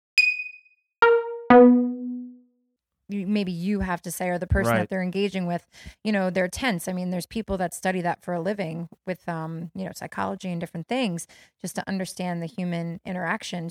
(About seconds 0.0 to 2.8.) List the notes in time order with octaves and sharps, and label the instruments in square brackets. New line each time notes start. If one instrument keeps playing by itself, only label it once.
[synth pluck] D#7
A#4
B3